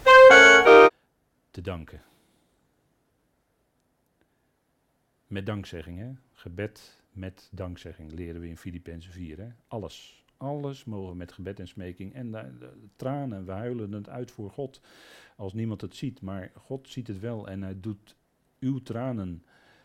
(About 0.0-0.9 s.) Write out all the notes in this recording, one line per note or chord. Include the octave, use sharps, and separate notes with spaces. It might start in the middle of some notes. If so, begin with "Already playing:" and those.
C5
A3 C#4 A#4 C#5 F#5
D#4 F4 G4 A#4 D#5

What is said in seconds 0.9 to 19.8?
te danken. Met dankzegging, hè? Gebed met dankzegging leren we in Filippenzen 4. Hè? Alles. Alles mogen we met gebed en smeking. En tranen, we huilen het uit voor God als niemand het ziet. Maar God ziet het wel en hij doet uw tranen,